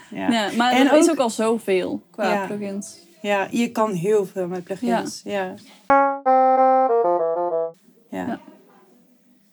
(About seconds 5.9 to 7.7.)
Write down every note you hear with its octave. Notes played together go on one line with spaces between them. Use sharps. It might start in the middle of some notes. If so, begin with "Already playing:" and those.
Already playing: C#4
C4
C4
A#3
F3
E3
F3
E3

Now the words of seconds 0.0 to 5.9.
ja, maar En er is ook- al zoveel qua plugins. Ja, je kan heel veel met plugins. Ja.